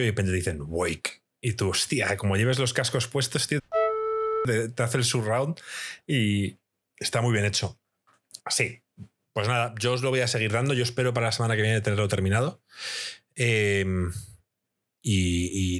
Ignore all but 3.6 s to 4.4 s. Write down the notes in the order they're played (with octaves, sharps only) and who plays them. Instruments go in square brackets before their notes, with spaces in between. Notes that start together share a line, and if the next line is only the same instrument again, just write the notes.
[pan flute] A4 [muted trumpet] E5